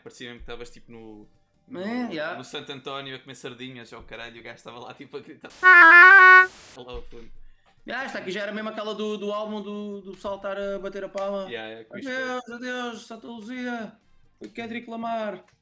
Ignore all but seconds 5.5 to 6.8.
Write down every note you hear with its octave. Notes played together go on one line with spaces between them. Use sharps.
F#4
F4
E4
F4
F#4
G4
F#4